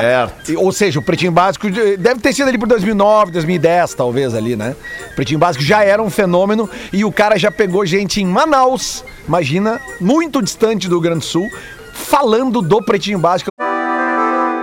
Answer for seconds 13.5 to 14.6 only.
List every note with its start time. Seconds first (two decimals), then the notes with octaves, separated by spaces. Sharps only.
13.59 B3 E4 G4 B4 D5
13.88 D5
13.98 C5
14.07 B4 D5
14.17 A4 C5
14.32 B4
14.46 B4